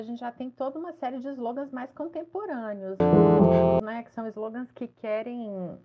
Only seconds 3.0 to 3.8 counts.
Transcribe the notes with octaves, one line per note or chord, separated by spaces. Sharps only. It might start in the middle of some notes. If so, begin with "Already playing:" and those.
Already playing: F2 D3
E3 G#3
F2 C3